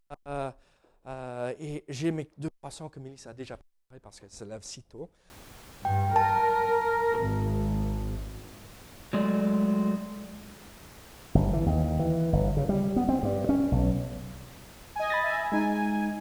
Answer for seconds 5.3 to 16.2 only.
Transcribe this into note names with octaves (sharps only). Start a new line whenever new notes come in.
G2 G5
A#4 A5
G#1
F#3 G#3 A3 D5
G1
E3
D#2
E3
G1
C#3
G3
B3
C4
G2
C#4
B1
D#5 G#5
B5 A6 A#6
E5 G#5
G#3 D#4 G#5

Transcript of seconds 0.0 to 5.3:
euh, et j'ai mes deux croissants que Mélissa a déjà parce qu'elle se lève si tôt.